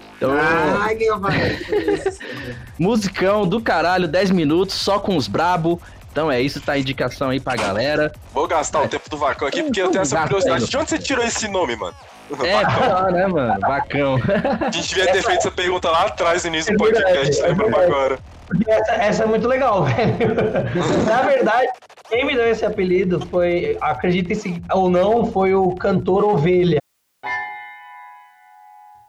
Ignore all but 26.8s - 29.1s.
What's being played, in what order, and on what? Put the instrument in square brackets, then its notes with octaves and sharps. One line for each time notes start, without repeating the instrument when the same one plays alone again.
[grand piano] F#5 G#5 B5 A6 C7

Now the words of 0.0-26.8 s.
Então, Ai, musicão do caralho, 10 minutos, só com os brabo. Então é isso, tá a indicação aí pra galera. Vou gastar o tempo do Vacão aqui, porque eu tenho essa aí, curiosidade. De onde você tirou esse nome, mano? É, tá, né, mano? Bacão. A gente devia ter feito essa pergunta lá atrás, no início do É podcast, é lembramos agora. Porque essa, essa é muito legal, velho. Na verdade, quem me deu esse apelido foi, acreditem se ou não, foi o cantor Ovelha.